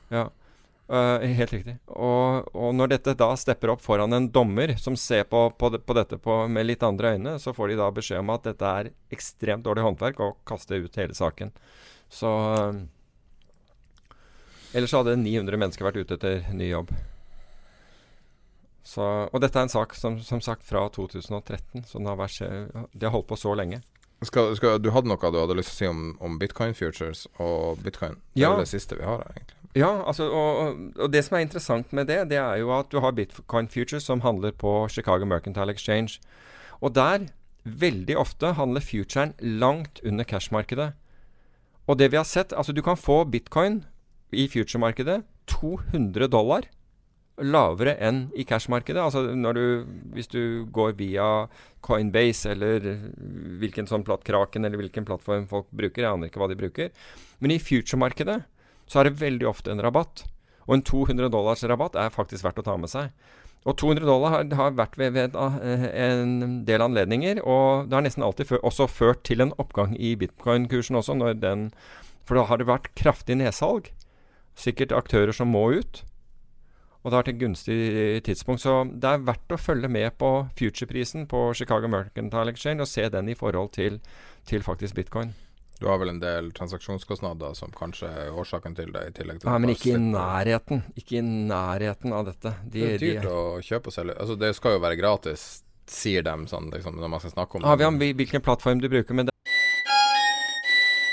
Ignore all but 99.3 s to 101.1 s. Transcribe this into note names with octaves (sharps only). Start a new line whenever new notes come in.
B6
G#5 F6
A#6
B6